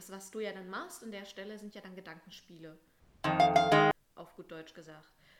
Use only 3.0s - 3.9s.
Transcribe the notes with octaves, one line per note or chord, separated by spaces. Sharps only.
F2 D#3
F5
F5
D#3 G#3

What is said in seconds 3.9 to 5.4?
auf gut Deutsch gesagt.